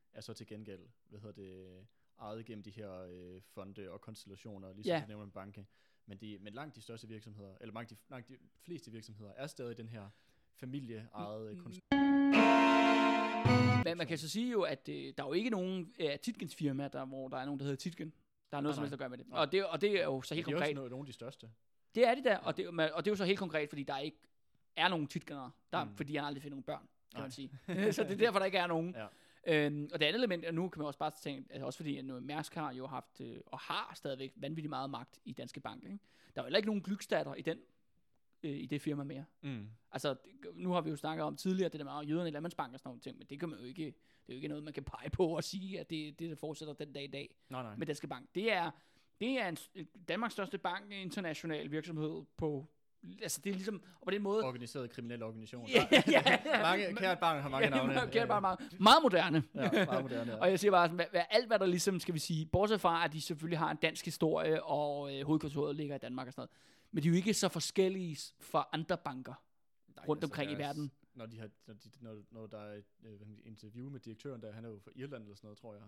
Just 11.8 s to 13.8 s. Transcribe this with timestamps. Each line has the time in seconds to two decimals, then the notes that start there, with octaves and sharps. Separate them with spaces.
11.92 C#4
12.32 A3 A#3 F4
13.45 G#2 B2 B3 F#5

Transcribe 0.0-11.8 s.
er så til gengæld, hvad hedder det, ejet gennem de her øh, fonde og konstellationer, ligesom Ja. du nævner en banke. Men, de, men langt de største virksomheder, eller langt de, langt de fleste virksomheder, er stadig den her familieejede konstruktion.